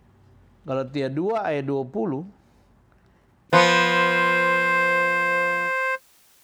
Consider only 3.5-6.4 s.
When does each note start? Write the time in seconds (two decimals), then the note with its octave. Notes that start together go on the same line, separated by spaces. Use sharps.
3.53 F3 B3 C5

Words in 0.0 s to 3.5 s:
Galatia 2 ayat 20.